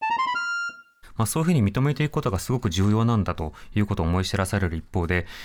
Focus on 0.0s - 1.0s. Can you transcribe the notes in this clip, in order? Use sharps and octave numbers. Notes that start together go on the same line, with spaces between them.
A5
A#5
C6
B5
F6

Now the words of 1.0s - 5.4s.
まあ、そういうふうに認めていくことがすごく重要なんだということを思い知らされる一方で、